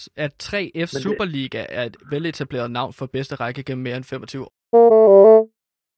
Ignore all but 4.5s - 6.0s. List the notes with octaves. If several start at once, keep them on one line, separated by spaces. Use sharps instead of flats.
A#3
A3
G3
A3